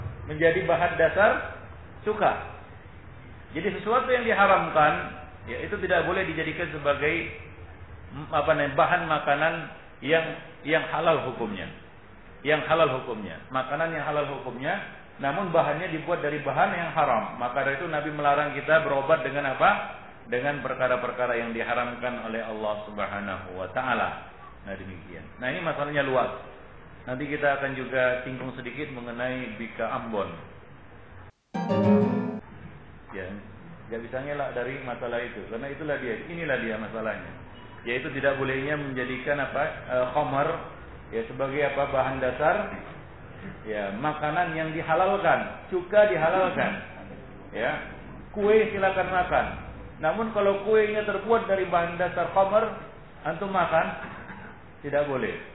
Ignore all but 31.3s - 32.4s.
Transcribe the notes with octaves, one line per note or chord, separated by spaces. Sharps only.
F3 A#3 G5
G#2 G3 C#5 D5 A#5
A#2 F#3 G#3 A#3
F3 A3 B3